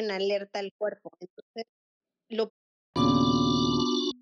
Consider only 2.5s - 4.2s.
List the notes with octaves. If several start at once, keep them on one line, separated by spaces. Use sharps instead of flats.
D#2 A#2 C#3 B3 D4 F4 F#4 D6